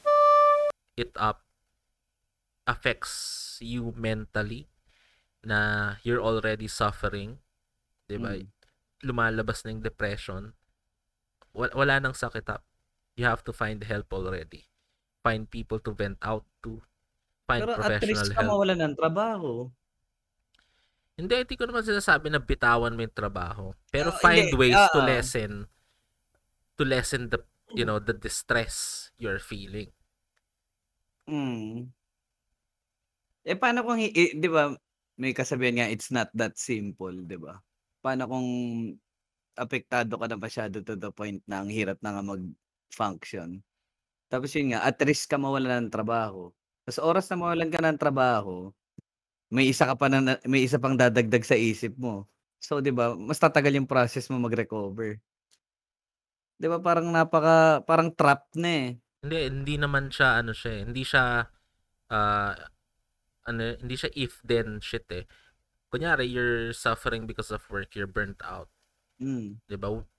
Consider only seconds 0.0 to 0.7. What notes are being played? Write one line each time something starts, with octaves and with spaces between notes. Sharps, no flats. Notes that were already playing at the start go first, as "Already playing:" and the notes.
D5